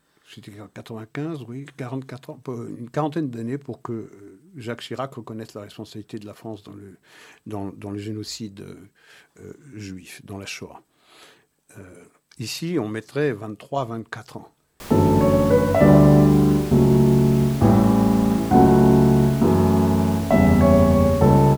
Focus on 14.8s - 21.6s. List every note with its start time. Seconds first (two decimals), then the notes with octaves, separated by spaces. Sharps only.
14.90 G1 F#2 E3 A3 A4
15.21 C#5
15.50 B4
15.75 E5
15.80 D2 D3 G3 D5
16.71 C#2 C#3 F#3 A3
17.61 A1 A2 E3 G3
18.51 C#2 C#3 F#3 A3 F#5
19.41 F#2 E3 A3
20.31 F#1 E2 C#3 G3 E5
20.61 C#5
20.91 C#5
21.21 C#2 C#3 G3 A4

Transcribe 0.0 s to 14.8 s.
c'était 95, oui, 44 ans, une quarantaine d'années pour que euh, Jacques Chirac reconnaisse la responsabilité de la France dans le, génocide euh, juif, dans la Shoah. Euh, ici, on mettrait 23, 24 ans.